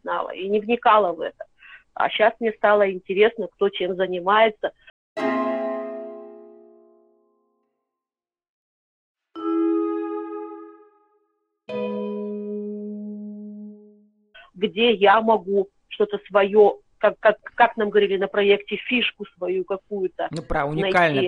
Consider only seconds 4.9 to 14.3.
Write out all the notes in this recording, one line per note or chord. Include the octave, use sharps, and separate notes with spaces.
A#3 C4 F4 G#4 E5
E4 G#4
G#3 B4 D#5